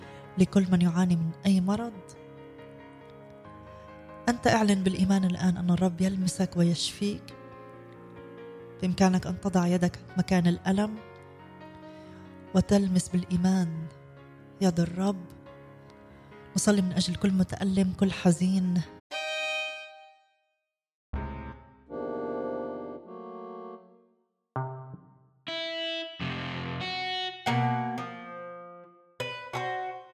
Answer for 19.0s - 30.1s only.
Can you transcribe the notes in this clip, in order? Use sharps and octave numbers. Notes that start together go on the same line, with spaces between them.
D#5 G5
C#2 A2 C3 G#3
E2 C3 D#3 F3 A#3 D4
F#3 A3 A#3
C3
E4
F2 C3
F#4
B2 A#3 F#5
F3
B4
F#4 A4 C5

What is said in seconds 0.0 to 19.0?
لكل من يعاني من أي مرض. أنت أعلن بالإيمان الآن أن الرب يلمسك ويشفيك. بإمكانك أن تضع يدك مكان الألم. وتلمس بالإيمان. يد الرب نصلي من أجل كل متألم كل حزين